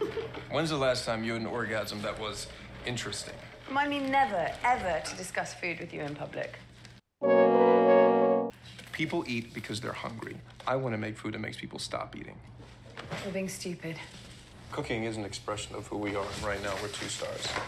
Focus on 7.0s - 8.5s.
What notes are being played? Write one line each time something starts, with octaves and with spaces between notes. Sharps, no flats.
B2 F#3 A#3 C#4 C#5
B4
C#5
C#5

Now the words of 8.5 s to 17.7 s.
People eat because they're hungry. I want to make food that makes people stop eating. You're being stupid. Cooking is an expression of who we are, and right now we're two stars,